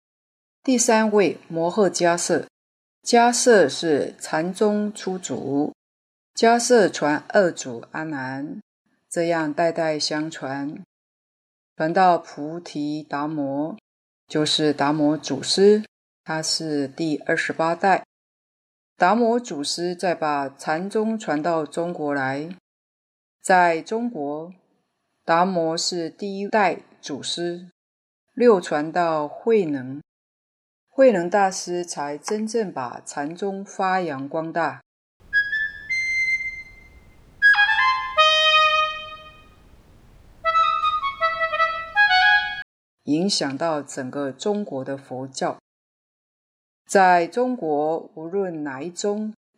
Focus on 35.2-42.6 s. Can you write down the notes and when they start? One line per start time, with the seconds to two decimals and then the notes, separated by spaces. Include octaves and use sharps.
35.33 G#6
35.52 A6
35.90 C7
37.42 G#6
37.55 G#5
37.67 A5
37.79 C6
38.17 D#5
40.44 E5
40.54 E6
40.63 D#6
40.82 D#6
41.02 C#6
41.21 E5
41.39 E5
41.51 D#5
41.58 E5
41.95 G#5
42.09 F#5
42.22 G#5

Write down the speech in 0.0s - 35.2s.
第三位摩诃迦叶，迦叶是禅宗初祖，迦叶传二祖阿难，这样代代相传，传到菩提达摩，就是达摩祖师，他是第二十八代。达摩祖师再把禅宗传到中国来，在中国，达摩是第一代祖师，六传到慧能。慧能大师才真正把禅宗发扬光大，